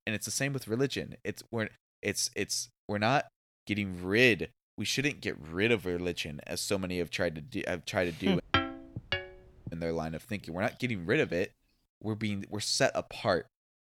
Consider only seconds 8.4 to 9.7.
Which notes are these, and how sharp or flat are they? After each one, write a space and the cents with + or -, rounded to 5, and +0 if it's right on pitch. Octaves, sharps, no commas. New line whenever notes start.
C4 +45 E4 +0 G5 +5
F#4 +0 C#5 +25 G#5 +0